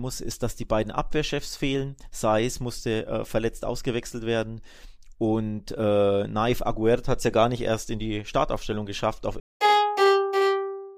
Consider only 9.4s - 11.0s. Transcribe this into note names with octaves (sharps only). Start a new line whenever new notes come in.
G#4
G4
G4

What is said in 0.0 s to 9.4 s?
muss, ist, dass die beiden Abwehrchefs fehlen. Saiz musste äh, verletzt ausgewechselt werden. Und äh, Naif Aguert hat es ja gar nicht erst in die Startaufstellung geschafft, auf